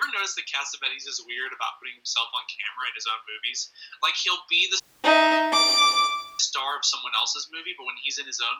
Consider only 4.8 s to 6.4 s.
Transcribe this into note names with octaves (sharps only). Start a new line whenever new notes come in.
D#4 E5
D6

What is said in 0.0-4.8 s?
ever noticed that Cassavetes is weird about putting himself on camera in his own movies? Like he'll be the